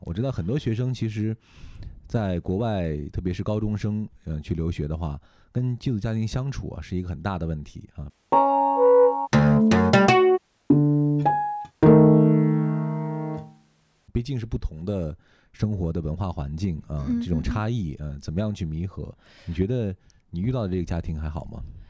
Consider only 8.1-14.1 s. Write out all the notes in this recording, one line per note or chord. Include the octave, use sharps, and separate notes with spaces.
C#4 A#5
B4
D2
F#2
G3
F#4
D3
G#5
D#3 A3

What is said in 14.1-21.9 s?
毕竟是不同的生活的文化环境啊，这种差异，嗯，怎么样去弥合？你觉得你遇到的这个家庭还好吗？